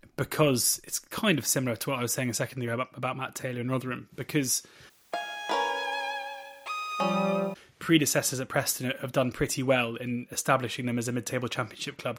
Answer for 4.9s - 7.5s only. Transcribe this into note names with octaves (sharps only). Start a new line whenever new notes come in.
F5 G#5
C#4 A#4 B4
D#6
F3 G3 C#4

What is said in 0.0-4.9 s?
because it's kind of similar to what I was saying a second ago about, about Matt Taylor and Rotherham, because